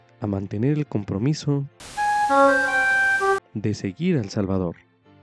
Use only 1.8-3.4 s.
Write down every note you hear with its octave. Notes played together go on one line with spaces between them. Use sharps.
G#5
C#4
C5
G5
G4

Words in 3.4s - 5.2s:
de seguir al Salvador?